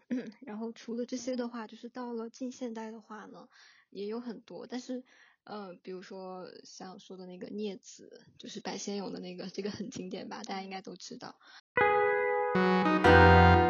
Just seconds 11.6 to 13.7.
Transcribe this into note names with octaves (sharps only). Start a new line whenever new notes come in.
G#4 B4
F#3
D#4
F2 B3 D#4 F4 G4